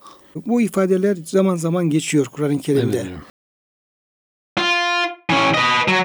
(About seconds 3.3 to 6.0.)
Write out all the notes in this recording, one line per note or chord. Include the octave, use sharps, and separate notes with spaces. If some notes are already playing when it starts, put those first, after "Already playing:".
F4
E3 C#4
B4 D#5
F#3